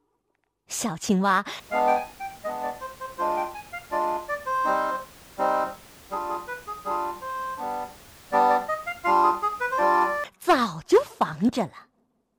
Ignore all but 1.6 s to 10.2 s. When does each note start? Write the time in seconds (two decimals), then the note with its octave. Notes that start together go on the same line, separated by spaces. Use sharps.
1.71 G#3 B3 D4 F5
1.87 G5
1.96 G#5
2.20 G5
2.44 G#3 B3 D4 D#5
2.63 D5
2.81 C5
3.00 C5
3.18 G#3 D4 F4 C5
3.37 G5
3.54 G#5
3.73 F5
3.91 G#3 D4 F4 D5
4.29 D5
4.46 C5
4.64 G3 C4 D#4
5.38 G3 C4 D#4
6.11 G3 D4 F4 G#4
6.29 G#4
6.48 B4
6.67 G#4
6.85 G3 D4 F4 G#4
7.21 C5
7.58 G3 B3 D4
8.31 G3 B3 D4 D5
8.50 D5
8.68 D#5
8.86 F5
9.04 G3 D4 F4 F5
9.23 G#4
9.42 G#4
9.60 B4
9.71 C5
9.78 G3 D4 F4 D5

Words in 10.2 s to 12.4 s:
早就防着了，